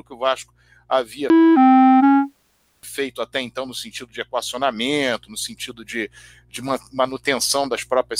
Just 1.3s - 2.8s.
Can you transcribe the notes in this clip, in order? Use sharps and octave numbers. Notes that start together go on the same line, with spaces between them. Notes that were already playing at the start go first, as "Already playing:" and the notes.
Already playing: E4
C4
C#4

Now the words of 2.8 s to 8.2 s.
feito até então no sentido de equacionamento, no sentido de, de manutenção das próprias